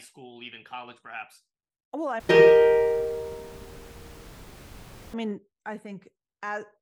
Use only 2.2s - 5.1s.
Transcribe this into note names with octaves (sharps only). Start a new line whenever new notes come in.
G4 A#4 D#5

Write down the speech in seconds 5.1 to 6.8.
mean, I think as